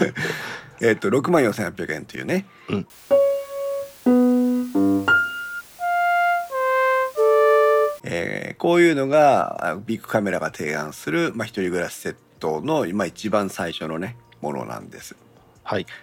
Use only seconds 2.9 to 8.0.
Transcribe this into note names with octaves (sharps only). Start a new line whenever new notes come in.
C#5
B3
G2
F6
F5
C5
A4 D5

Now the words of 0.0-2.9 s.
えっと6万4800円というね、うん。